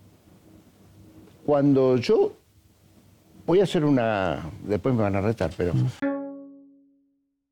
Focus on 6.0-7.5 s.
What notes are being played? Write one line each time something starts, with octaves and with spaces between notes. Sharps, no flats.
C#4